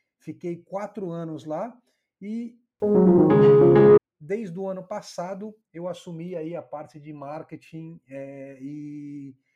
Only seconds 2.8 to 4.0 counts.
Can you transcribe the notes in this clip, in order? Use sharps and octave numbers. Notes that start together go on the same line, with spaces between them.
G#3
F#3
F3
D#3
C#3 G#3
C#3 F3
G#3